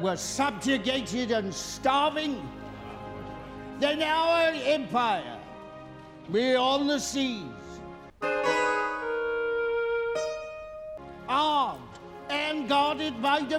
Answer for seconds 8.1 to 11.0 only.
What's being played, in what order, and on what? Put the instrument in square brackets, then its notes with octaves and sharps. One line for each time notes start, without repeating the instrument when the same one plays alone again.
[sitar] D4 C5 [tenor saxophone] G#4
[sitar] D#4 B4 C#5
[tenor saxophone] A#4
[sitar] D#5